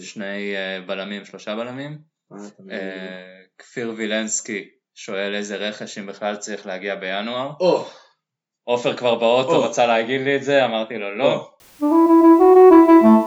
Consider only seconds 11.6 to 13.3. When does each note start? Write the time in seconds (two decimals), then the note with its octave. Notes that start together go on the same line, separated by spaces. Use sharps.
11.81 D4
11.91 E4
12.07 E4
12.23 E4
12.39 F#4
12.55 F#4
12.71 E4
12.87 E4
13.03 A3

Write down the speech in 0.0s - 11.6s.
השני אה, בלמים, שלושה בלמים. אה. אה, כפיר וילנסקי שואל איזה רכש אם בכלל צריך להגיע בינואר. או, עופר כבר באוטו או. רצה להגיד לי את זה, אמרתי לו לא.